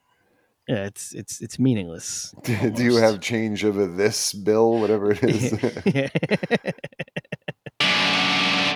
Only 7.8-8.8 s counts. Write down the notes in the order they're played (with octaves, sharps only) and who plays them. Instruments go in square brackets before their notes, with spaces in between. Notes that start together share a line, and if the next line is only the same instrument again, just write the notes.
[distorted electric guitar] F#2 D3